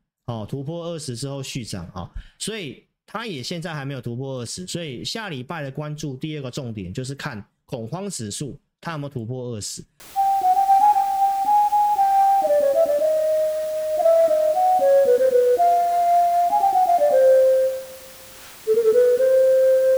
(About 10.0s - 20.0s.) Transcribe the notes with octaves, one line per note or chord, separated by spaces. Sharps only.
G5
F#5
G5
G5
G#5
G5
G5
G#5
G#5
G5
D#5
D5
C#5
E5
D5
D#5
F5
E5
D#5
F#5
C#5
B4
C5
B4
F5
G#5
G5
F#5
F5
D5
C5
A4
A#4
A4
B4
C5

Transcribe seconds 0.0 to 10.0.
哦突破二十之后续涨啊，所以它也现在还没有突破二十，所以下礼拜的关注第二个重点就是看恐慌指数它有没有突破二十。